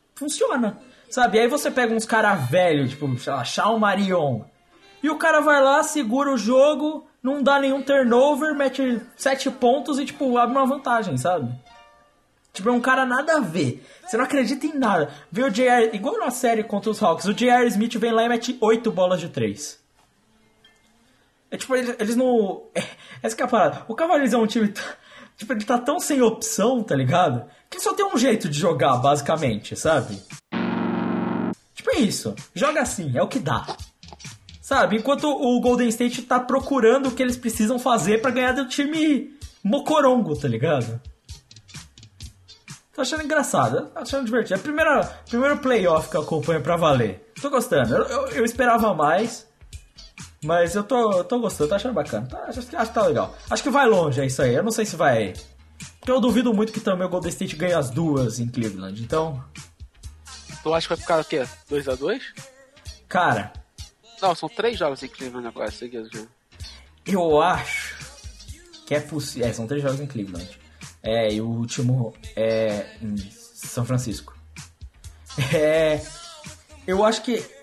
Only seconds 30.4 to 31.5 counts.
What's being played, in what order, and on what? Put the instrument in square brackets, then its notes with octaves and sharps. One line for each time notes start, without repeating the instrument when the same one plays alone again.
[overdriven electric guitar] F#2 A#2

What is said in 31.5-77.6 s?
Tipo, é isso. Joga assim, é o que dá. Sabe? Enquanto o Golden State tá procurando o que eles precisam fazer pra ganhar do time mocorongo, tá ligado? Tô achando engraçado, tô achando divertido. É o primeiro, primeiro playoff que eu acompanho pra valer. Tô gostando. Eu, eu, eu esperava mais, mas eu tô, eu tô gostando, tô achando bacana. Tá, acho, que- acho que tá legal. Acho que vai longe, é isso aí. Eu não sei se vai. Porque eu duvido muito que também o Golden State ganhe as duas em Cleveland. Então, Tu acha que vai ficar o quê? 2x2? cara, Não, são três jogos em Cleveland agora, seguidos. eu acho que é possível. É, são três jogos em Cleveland. É, e o último é em São Francisco. É. Eu acho que